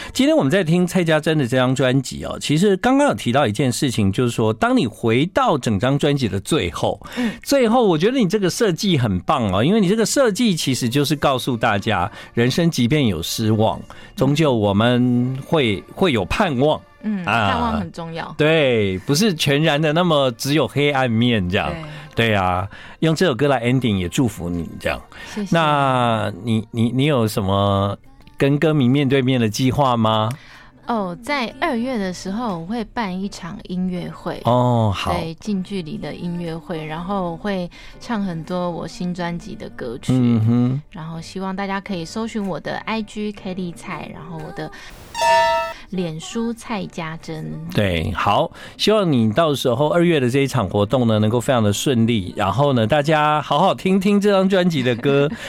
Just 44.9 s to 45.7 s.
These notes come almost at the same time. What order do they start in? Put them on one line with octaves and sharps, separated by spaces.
A#5 A5 E5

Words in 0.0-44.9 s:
今天我们在。在听蔡家珍的这张专辑哦，其实刚刚有提到一件事情，就是说，当你回到整张专辑的最后，最后我觉得你这个设计很棒哦，因为你这个设计其实就是告诉大家，人生即便有失望，终究我们会会有盼望。嗯，盼望很重要。对，不是全然的那么只有黑暗面这样。对啊，用这首歌来 ending 也祝福你这样。谢谢。那你你你有什么跟歌迷面对面的计划吗？哦，在二月的时候，我会办一场音乐会。哦，好，对，近距离的音乐会，然后会唱很多我新专辑的歌曲，嗯哼，然后希望大家可以搜寻我的 IG Kelly 蔡，然后我的